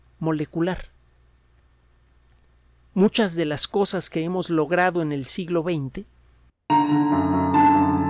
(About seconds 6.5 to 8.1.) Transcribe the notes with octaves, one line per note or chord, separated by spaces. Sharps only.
D3 A#5
D3
F#2
F#2
D3 A5
F#2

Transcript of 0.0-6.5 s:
molecular. Muchas de las cosas que hemos logrado en el siglo XX